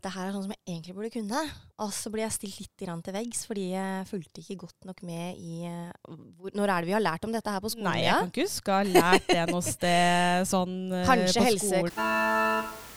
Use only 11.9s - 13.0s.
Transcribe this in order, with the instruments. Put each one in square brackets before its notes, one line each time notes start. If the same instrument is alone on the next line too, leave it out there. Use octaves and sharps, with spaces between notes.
[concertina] A3 E4 A4 A5 E6 F6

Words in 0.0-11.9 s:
det her er sånn som jeg egentlig burde kunne. Og så blir jeg stilt litt til veggs, fordi jeg fulgte ikke godt nok med i hvor, Når er det vi har lært om dette her på skolen? Nei, jeg kan ikke huske å ha lært det noe sted sånn eh, Kanskje, på helse, skolen.